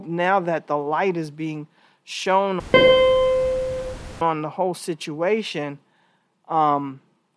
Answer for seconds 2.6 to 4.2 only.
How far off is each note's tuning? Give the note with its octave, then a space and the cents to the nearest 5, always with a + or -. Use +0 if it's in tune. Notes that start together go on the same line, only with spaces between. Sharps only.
C5 -20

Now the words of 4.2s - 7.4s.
on the whole situation, um,